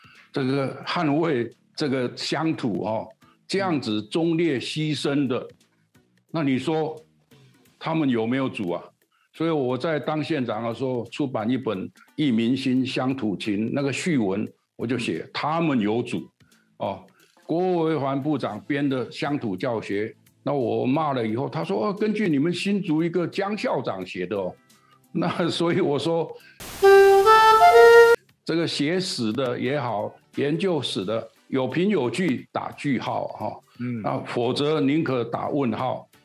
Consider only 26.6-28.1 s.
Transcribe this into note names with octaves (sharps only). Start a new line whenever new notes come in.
G4
A4
F5
A#4